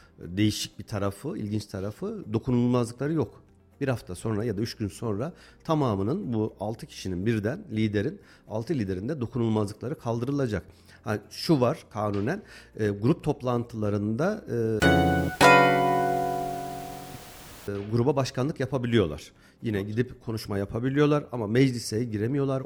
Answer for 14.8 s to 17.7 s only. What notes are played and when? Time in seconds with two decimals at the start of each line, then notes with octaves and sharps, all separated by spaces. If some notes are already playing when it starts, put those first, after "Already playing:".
14.82 F2 C#3 E3 F#5
15.41 C#3 F#3 D4 F#4 B4 F5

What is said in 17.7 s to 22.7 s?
gruba başkanlık yapabiliyorlar. Yine gidip konuşma yapabiliyorlar ama meclise giremiyorlar.